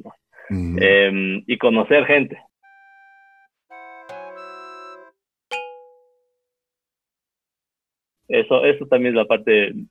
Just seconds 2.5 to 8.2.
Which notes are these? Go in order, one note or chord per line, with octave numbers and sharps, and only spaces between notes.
G5
E4 C5 F#5
F#3 G#5
E6
B4 G#5 D#7 F7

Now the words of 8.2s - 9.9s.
Eso, eso también es la parte